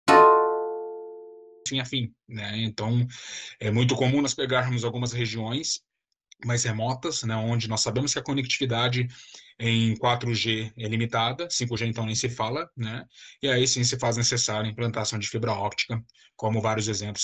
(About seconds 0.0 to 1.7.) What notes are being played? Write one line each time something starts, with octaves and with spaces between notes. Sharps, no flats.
F4 F#4 A4 D#5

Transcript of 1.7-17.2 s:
fim a fim. Né? Então, é muito comum nós pegarmos algumas regiões mais remotas, né, onde nós sabemos que a conectividade em 4G é limitada, 5G então nem se fala, né, e aí sim se faz necessária a implantação de fibra óptica, como vários exemplos